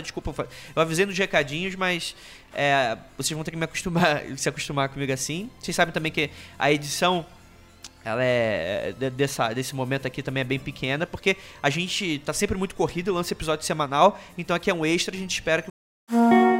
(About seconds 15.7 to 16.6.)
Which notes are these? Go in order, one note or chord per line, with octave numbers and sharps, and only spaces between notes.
A#3
F#4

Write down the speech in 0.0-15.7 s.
Desculpa, eu avisei nos recadinhos, mas é, vocês vão ter que me acostumar, se acostumar comigo assim. Vocês sabem também que a edição ela é de- dessa, desse momento aqui também é bem pequena, porque a gente tá sempre muito corrido, lança episódio semanal, então aqui é um extra, a gente espera que